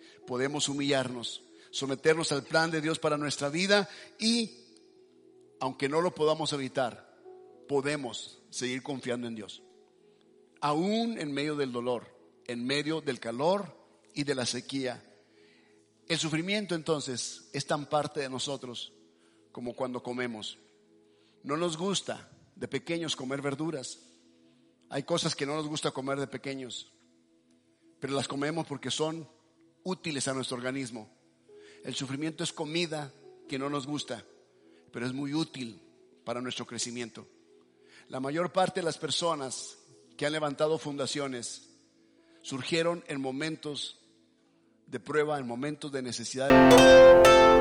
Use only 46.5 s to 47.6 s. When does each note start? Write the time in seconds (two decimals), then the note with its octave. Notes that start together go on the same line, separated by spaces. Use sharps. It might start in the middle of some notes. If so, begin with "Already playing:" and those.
Already playing: C3 F3 A3 C4
46.71 B4
46.78 C5
47.25 A4